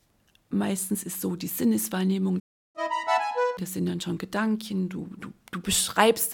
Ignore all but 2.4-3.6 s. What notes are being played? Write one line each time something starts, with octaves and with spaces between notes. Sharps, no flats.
E4 D#5
A#5 B5
E5 F#5 A5 B5 E6
G#5
B4